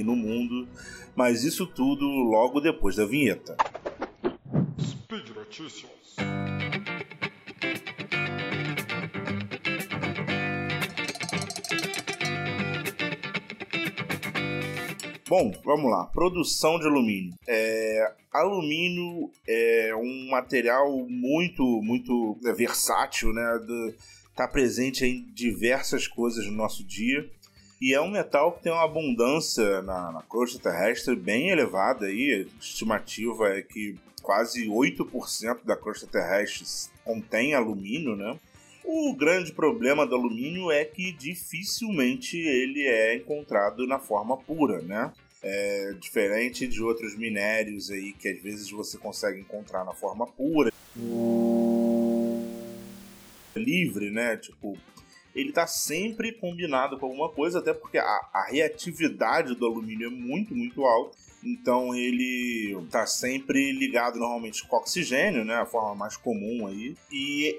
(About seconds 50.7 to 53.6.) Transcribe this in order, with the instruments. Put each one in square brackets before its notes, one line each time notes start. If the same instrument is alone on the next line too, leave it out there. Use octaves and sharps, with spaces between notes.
[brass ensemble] A#2 G3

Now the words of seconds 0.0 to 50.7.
no mundo, mas isso tudo logo depois da vinheta. Speed Notícias. Bom, vamos lá. Produção de alumínio. É, alumínio é um material muito, muito versátil, né? Está presente em diversas coisas no nosso dia. E é um metal que tem uma abundância na, na crosta terrestre bem elevada. Aí. A estimativa é que quase 8% da crosta terrestre contém alumínio, né? O grande problema do alumínio é que dificilmente ele é encontrado na forma pura, né? É diferente de outros minérios aí que às vezes você consegue encontrar na forma pura,